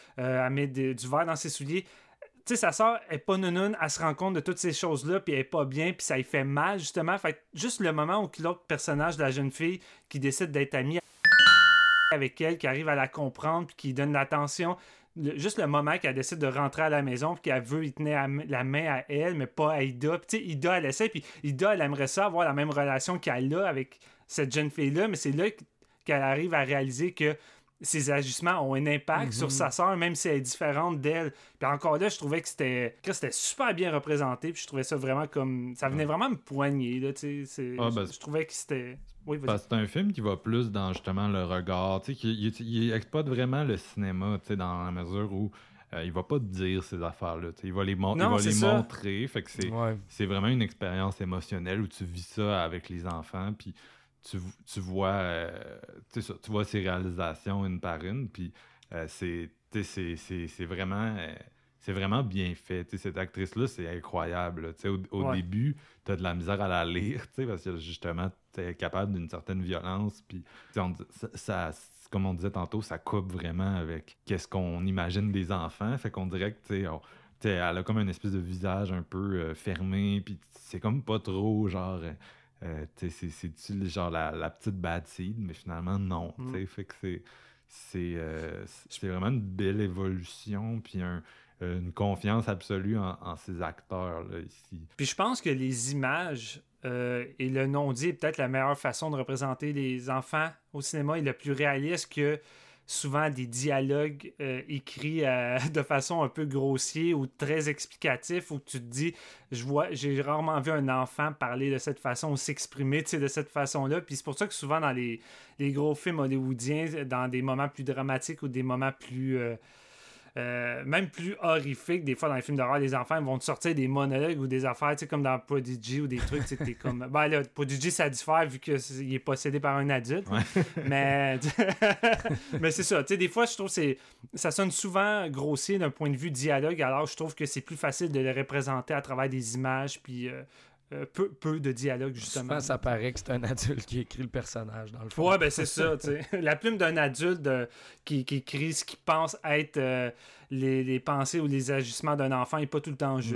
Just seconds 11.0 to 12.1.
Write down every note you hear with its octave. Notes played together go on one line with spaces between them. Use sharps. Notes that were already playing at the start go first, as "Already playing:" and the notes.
A6
F#6
F#7
F6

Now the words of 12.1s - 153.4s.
avec elle, qui arrive à la comprendre, puis qui donne l'attention, juste le moment qu'elle décide de rentrer à la maison, puis qu'elle veut tenir la, la main à elle, mais pas à Ida. Puis tu sais, Ida, elle essaie, puis Ida, elle aimerait ça avoir la même relation qu'elle a avec cette jeune fille-là, mais c'est là qu'elle arrive à réaliser que ses agissements ont un impact sur sa sœur, même si elle est différente d'elle. Puis encore là, je trouvais que c'était que c'était super bien représenté, puis je trouvais ça vraiment comme... Ça venait vraiment me poigner, là, tu sais. c'est- Ah, ben, je, je trouvais que c'était... Oui, vas-y. Parce que c'est un film qui va plus dans justement le regard, tu sais, qui il, il exploite vraiment le cinéma, tu sais, dans la mesure où euh, il va pas te dire ces affaires-là. Il va les, il va les ça. montrer. Fait que c'est Ouais. c'est vraiment une expérience émotionnelle où tu vis ça avec les enfants, puis tu, tu vois, euh, tu vois ces réalisations une par une, puis euh, c'est, c'est, c'est, c'est vraiment, euh, c'est vraiment bien fait. Cette actrice-là, c'est incroyable. là. Tu sais, Au, au Ouais. début, tu as de la misère à la lire, parce que justement, tu es capable d'une certaine violence, puis ça, ça- comme on disait tantôt, ça coupe vraiment avec qu'est-ce qu'on imagine des enfants. Fait qu'on dirait que, tu elle a comme une espèce de visage un peu euh, fermé, puis c'est comme pas trop genre. Euh, c'est-tu genre la, la petite bad seed, mais finalement non. tu sais, Fait que c'est. C'est euh, vraiment une belle évolution, puis un- euh, une confiance absolue en, en ces acteurs-là ici. Puis je pense que les images euh, et le non-dit est peut-être la meilleure façon de représenter les enfants au cinéma et le plus réaliste que souvent des dialogues euh, écrits euh, de façon un peu grossier ou très explicatif où tu te dis je vois j'ai rarement vu un enfant parler de cette façon ou s'exprimer de cette façon-là. Puis c'est pour ça que souvent dans les, les gros films hollywoodiens dans des moments plus dramatiques ou des moments plus euh, même plus horrifiques, des fois dans les films d'horreur, les enfants vont te sortir des monologues ou des affaires, tu sais, comme dans Prodigy ou des trucs, tu sais, comme... Ben là, Prodigy, ça diffère vu qu'il est possédé par un adulte. Mais, mais c'est ça, tu sais, des fois, je trouve que c'est ça sonne souvent grossier d'un point de vue dialogue, alors je trouve que c'est plus facile de le représenter à travers des images, puis euh, euh, peu, peu de dialogue, justement. Souvent, ça paraît que c'est un adulte qui écrit le personnage, dans le fond. Ouais, ben c'est ça, tu sais. La plume d'un adulte qui, qui écrit ce qu'il pense être euh, les, les pensées ou les agissements d'un enfant n'est pas tout le temps juste.